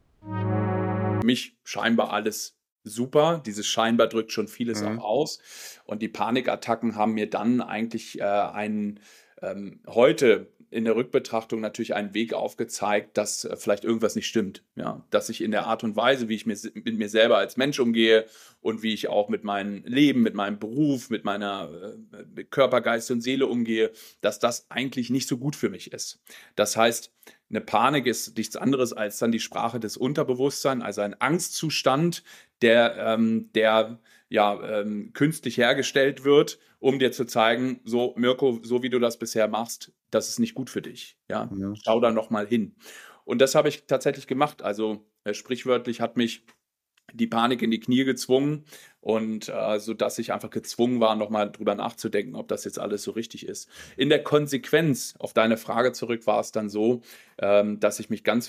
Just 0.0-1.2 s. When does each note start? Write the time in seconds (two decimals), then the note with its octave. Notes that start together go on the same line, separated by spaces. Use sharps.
0.24 G#2 F#3 D#4
0.82 D#4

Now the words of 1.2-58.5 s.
mich scheinbar alles super. Dieses scheinbar drückt schon vieles mhm. auch aus. Und die Panikattacken haben mir dann eigentlich einen ähm, heute in der Rückbetrachtung natürlich einen Weg aufgezeigt, dass äh, vielleicht irgendwas nicht stimmt. Ja, dass ich in der Art und Weise, wie ich mir, mit mir selber als Mensch umgehe und wie ich auch mit meinem Leben, mit meinem Beruf, mit meiner äh, mit Körper, Geist und Seele umgehe, dass das eigentlich nicht so gut für mich ist. Das heißt, eine Panik ist nichts anderes als dann die Sprache des Unterbewusstseins, also ein Angstzustand, der, ähm, der ja ähm, künstlich hergestellt wird, um dir zu zeigen, so Mirko, so wie du das bisher machst, das ist nicht gut für dich. Ja, ja. schau da noch mal hin. Und das habe ich tatsächlich gemacht. Also äh, sprichwörtlich hat mich die Panik in die Knie gezwungen und äh, so dass ich einfach gezwungen war, nochmal drüber nachzudenken, ob das jetzt alles so richtig ist. In der Konsequenz auf deine Frage zurück war es dann so, ähm, dass ich mich ganz